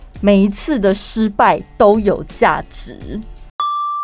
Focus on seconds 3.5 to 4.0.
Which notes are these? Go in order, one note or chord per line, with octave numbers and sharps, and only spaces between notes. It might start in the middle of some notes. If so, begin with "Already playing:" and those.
D6